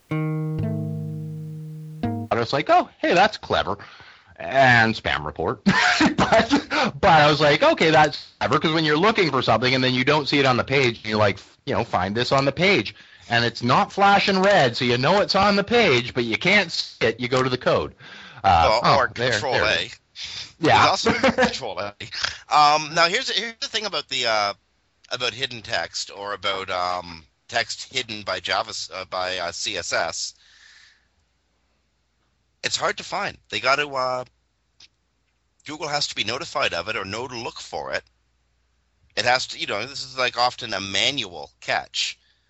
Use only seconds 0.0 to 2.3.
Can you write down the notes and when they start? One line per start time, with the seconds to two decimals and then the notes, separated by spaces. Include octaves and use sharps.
0.11 D#3
0.58 G#2 A3
2.03 G#2 A#3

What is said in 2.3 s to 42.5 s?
it, I was like, oh, hey, that's clever. And spam report, but but I was like, okay, that's clever because when you're looking for something and then you don't see it on the page, you like, you know, find this on the page, and it's not flashing red, so you know it's on the page, but you can't see it. You go to the code. Uh, well, or oh, Control there, A. Yeah. also Control A. Um, now here's here's the thing about the uh, about hidden text or about um, text hidden by Java uh, by uh, CSS. It's hard to find. They got to uh, Google has to be notified of it or know to look for it. It has to, you know, this is like often a manual catch.